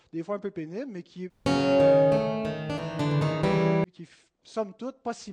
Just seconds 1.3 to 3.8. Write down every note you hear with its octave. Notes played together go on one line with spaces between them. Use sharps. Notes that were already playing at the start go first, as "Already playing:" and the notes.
C#3 F#3 C#4
D#3
A3
D#3
D4
D#3 E3 D#4
D3 D4
C#3
D#3 D#4
E3 G3 E4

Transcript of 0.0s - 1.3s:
des fois un peu pénible, mais qui,